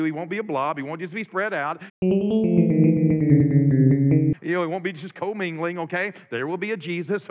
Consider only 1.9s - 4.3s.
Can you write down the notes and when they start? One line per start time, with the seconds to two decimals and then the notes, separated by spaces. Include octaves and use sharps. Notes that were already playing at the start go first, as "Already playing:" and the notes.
2.02 F#3
2.11 G3
2.21 G#3
2.30 A3
2.44 F3
2.57 E3
2.70 D#3
2.84 E3
2.97 D#3
3.10 D#3
3.20 D3
3.30 C#3
3.40 C#3
3.51 C#3
3.71 C3
3.91 C#3
4.11 D#3